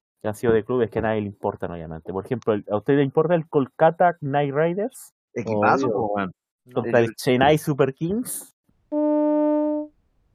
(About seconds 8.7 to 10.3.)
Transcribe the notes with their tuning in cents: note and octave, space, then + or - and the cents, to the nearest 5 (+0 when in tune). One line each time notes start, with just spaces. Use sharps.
D4 +40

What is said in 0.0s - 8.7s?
que han sido de clubes que a nadie le importan, obviamente. Por ejemplo, ¿a usted le importa el Kolkata Knight Riders Equipazo, Obvio. Contra el El- Chennai Super Kings?